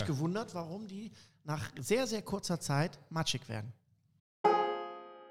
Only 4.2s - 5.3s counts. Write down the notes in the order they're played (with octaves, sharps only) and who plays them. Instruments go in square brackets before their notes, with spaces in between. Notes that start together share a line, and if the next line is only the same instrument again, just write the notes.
[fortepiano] F3 G#4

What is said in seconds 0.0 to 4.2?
sich gewundert, warum die nach sehr, sehr kurzer Zeit matschig werden.